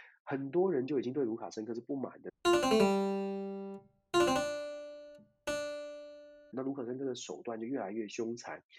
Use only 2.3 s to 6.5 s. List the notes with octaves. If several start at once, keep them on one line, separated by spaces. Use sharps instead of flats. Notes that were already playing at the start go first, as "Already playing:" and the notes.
F4
D4
C4
A3
G3
F4
D4
C4
D4
D4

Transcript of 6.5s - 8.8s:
那卢卡申科的手段就越来越凶残，